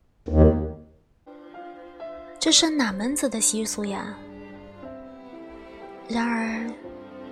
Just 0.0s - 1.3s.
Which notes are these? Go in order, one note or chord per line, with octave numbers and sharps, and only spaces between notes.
D#2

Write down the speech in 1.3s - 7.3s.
这是哪门子的习俗呀？然而，